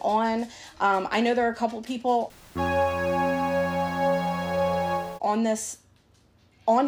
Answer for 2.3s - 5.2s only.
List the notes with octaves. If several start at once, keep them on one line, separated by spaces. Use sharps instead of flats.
F2 C#5 G#5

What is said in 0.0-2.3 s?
on. Um, I know there are a couple people